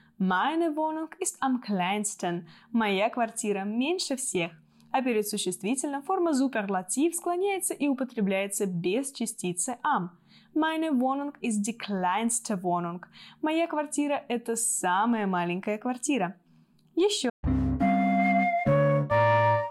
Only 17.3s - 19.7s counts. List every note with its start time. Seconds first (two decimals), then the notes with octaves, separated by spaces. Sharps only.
17.44 C#2 G2 C4
17.80 G3 C4 C#4 F5
18.66 D3 A3 C#5
19.11 A2 D5 A#5